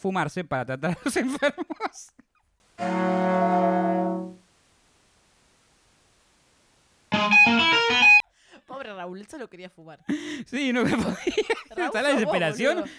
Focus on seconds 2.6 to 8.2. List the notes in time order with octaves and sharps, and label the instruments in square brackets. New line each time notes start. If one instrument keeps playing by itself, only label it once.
[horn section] A2 F#3 [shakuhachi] F5
[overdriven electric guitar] G#3
G#5
A#3
E4
A#4
B3
G#5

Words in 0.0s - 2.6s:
fumarse para tratar a los enfermos.